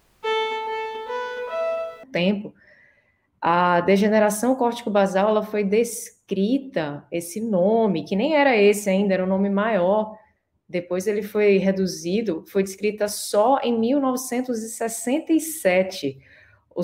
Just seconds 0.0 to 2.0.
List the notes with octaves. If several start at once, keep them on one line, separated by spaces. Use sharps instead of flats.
A4
A4
B4
E5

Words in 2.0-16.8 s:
tempo. A degeneração córtico-basal ela foi descrita, esse nome, que nem era esse ainda, era um nome maior, depois ele foi reduzido, foi descrita só em 1967. Ou